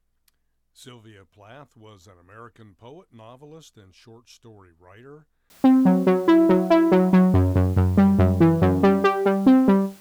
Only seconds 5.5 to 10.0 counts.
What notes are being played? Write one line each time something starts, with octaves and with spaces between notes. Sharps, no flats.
C4
F#3
F#3
E4
F#3
E4
F#3
F#3
F#2
F#2
F#2
G3
F#2
E3
F#2
G3
G4
G3
C4
G3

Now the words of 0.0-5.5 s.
Sylvia Plath was an American poet, novelist, and short story writer.